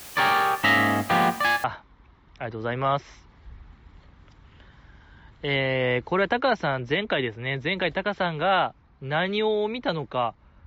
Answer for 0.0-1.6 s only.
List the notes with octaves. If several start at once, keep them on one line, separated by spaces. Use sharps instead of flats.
G4 G#4 A#4 C#5 D5
G#2 A#3 C#4 D#5 E5 A#5
F3 G#3 A#3 B3 G4
D5 G#5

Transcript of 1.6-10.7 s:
ありがとうございます。えー、これは高さん、前回ですね。前回高さんが何を見たのか、